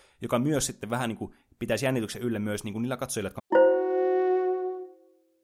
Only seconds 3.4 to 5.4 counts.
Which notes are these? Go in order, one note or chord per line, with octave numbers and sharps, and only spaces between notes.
E4 F#4 C5